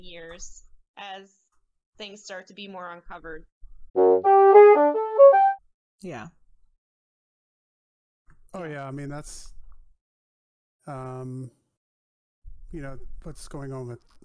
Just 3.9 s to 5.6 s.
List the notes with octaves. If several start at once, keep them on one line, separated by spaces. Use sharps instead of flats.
F#2
G4
G#4
D4
A4
C#5
G5